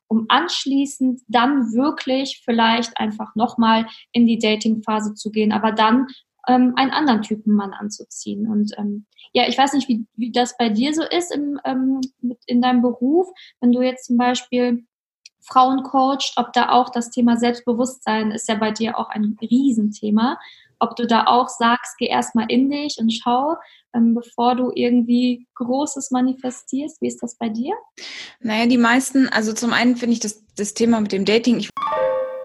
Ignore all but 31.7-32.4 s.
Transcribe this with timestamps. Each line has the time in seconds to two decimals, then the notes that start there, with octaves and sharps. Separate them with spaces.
31.77 C#6
31.82 D6
31.87 A5
31.92 D#5
31.97 C5